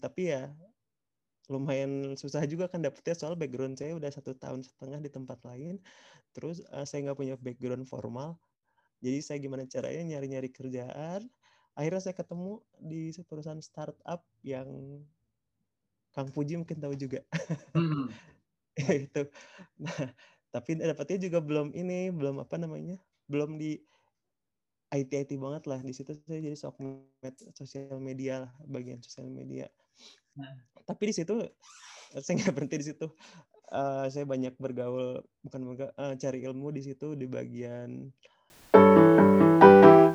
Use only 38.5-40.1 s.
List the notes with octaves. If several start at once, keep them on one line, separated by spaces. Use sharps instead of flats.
G2 A4 C#5
E3
G2
E3
G2 G4 B4
E3 E4 G4